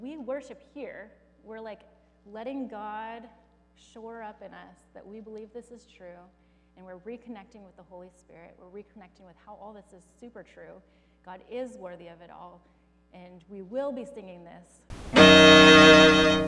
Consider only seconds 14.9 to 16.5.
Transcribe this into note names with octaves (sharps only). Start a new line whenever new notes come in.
F#2 D#3 D#5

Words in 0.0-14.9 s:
we worship here, we're like letting God shore up in us that we believe this is true. And we're reconnecting with the Holy Spirit. We're reconnecting with how all this is super true. God is worthy of it all. And we will be singing this